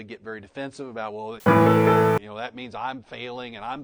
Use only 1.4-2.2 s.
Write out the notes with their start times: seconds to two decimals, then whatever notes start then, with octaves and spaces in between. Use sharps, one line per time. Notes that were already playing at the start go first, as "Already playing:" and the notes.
1.46 A2 E3 B4
1.66 A4
1.87 A4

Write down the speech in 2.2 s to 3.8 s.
you know, that means I'm failing and I'm